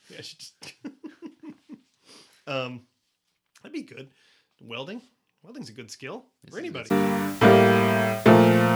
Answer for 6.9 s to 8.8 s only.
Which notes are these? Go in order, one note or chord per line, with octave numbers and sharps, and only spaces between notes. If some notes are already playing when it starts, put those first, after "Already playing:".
Already playing: G2 D3 G3 A#3
A2 G3 A#3
A#2 F3 A3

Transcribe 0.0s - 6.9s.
Yeah, she just. um, that'd be good. Welding, welding's a good skill This for is a good anybody.